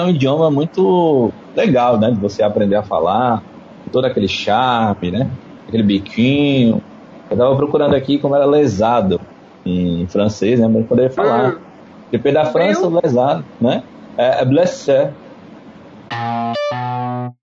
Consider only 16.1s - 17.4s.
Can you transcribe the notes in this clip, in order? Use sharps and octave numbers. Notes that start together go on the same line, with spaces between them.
A#2
D5
B2